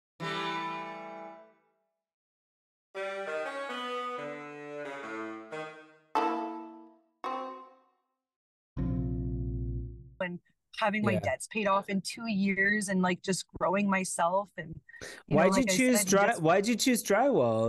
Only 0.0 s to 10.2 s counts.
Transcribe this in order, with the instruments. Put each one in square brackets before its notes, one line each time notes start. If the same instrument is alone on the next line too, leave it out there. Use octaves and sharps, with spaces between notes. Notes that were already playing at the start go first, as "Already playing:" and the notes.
[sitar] E3 G3 A3
[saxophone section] G3
D#3
C#4
B3
D3
C#3
A2
D#3
[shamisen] A#3 E4 A4
C4 F#4
[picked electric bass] A#1 C3 F3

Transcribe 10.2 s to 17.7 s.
and having my yeah. debts paid off in two years and like just growing myself and why'd know, you like choose said, dry just... why'd you choose drywall